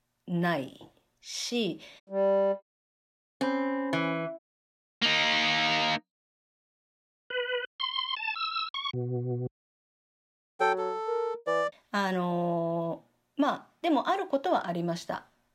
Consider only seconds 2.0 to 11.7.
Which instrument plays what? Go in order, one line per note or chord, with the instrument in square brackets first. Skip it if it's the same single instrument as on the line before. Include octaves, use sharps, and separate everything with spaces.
[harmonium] G3
[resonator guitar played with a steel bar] C4 [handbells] C#4 C5 B5
[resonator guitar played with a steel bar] E3
[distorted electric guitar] A#3 D#4
[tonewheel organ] B4
C6
A5
E6
C#6
B2
[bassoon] F#3 [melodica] A4 G5
[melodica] A4
[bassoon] A#4
[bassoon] E3 [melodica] D5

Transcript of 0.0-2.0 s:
ないし、